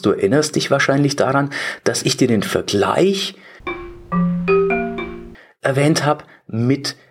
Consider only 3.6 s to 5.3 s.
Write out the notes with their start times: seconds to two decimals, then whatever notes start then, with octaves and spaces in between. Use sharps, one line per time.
3.67 F4
4.12 F3
4.48 G4
4.70 A#3
4.98 F4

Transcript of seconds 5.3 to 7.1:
erwähnt habe mit